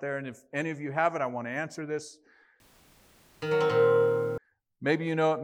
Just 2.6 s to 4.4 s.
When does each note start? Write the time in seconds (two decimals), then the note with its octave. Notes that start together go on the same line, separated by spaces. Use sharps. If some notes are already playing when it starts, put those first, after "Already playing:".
3.42 D#3
3.51 F#3
3.60 C4
3.70 A#2